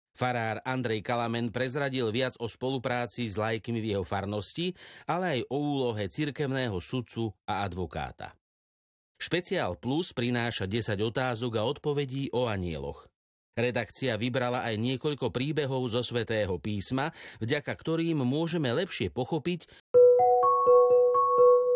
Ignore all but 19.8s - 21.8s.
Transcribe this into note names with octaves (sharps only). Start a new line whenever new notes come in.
B4
F#5
C#6
B4
B4
C#6
B4